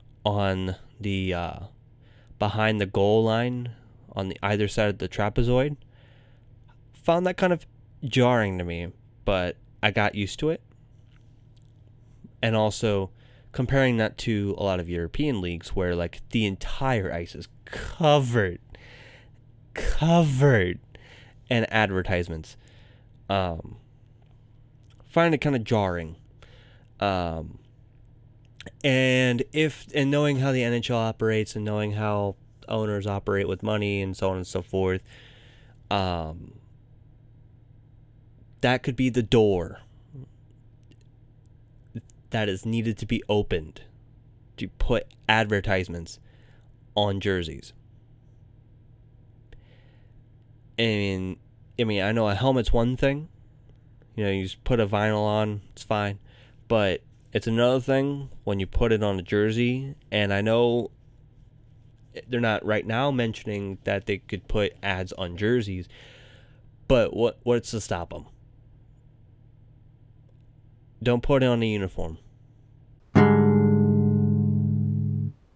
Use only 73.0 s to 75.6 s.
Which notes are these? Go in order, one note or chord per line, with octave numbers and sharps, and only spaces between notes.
G#2 D3 G3 G#3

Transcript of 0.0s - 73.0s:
on the uh, behind the goal line on the either side of the trapezoid. Found that kind of jarring to me, but I got used to it. And also comparing that to a lot of European leagues where like the entire ice is covered covered in advertisements. Um find it kind of jarring. Um and if and knowing how the NHL operates and knowing how owners operate with money and so on and so forth, um, that could be the door that is needed to be opened to put advertisements on jerseys. And I mean, I know a helmet's one thing. You know, you just put a vinyl on, it's fine. But it's another thing when you put it on a jersey, and I know they're not right now mentioning that they could put ads on jerseys, but what what's to stop them? Don't put it on a uniform,